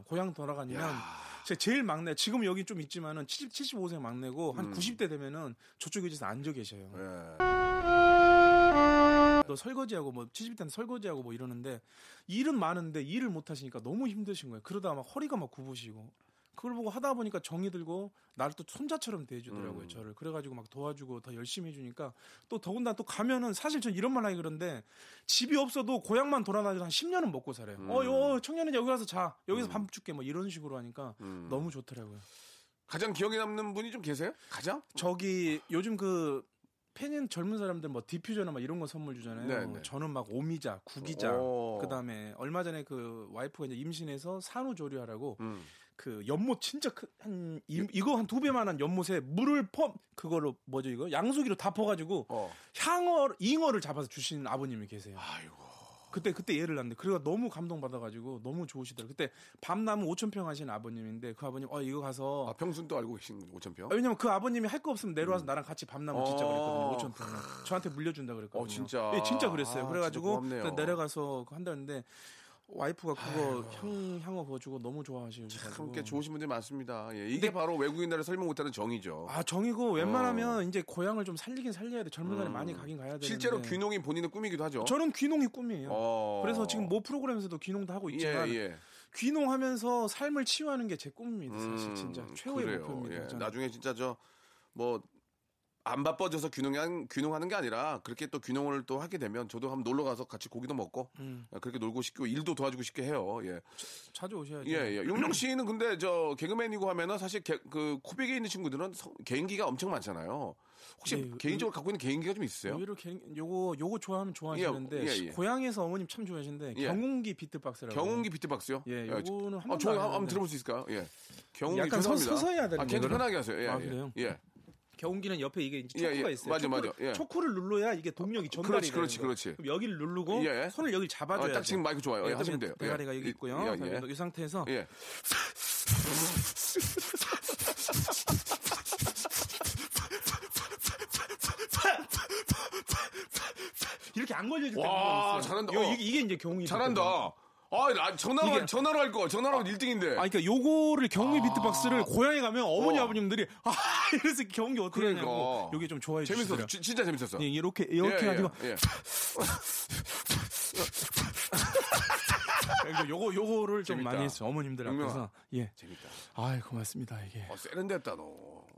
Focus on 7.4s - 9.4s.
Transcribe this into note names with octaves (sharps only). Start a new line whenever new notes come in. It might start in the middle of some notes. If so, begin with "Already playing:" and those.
Already playing: F#4
F4
D4